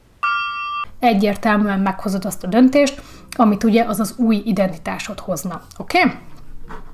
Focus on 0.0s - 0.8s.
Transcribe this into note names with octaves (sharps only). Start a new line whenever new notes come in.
D6 F6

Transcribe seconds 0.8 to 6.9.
egyértelműen meghozod azt a döntést, amit ugye az az új identitásod hozna. Oké? Okay?